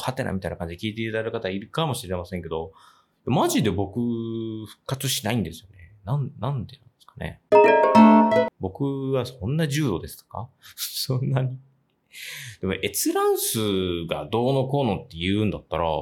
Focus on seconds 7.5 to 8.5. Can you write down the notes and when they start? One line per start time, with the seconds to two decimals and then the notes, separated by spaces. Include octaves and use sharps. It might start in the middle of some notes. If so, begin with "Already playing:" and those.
7.52 G#4 D#5 A#5
7.64 E4 A4 D5 E5
7.83 G4 C5
7.95 A3 D4 A#5
8.31 B4 E5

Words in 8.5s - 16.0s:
僕はそんな重度ですか？そんなに。でも閲覧数がどうのこうのって言うんだったら、